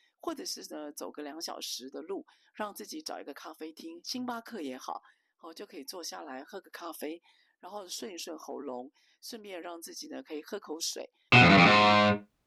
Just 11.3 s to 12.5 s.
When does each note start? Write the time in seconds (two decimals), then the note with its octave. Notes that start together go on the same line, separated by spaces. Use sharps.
11.33 B2
11.41 F2
11.50 G2
11.58 F2
11.66 G#2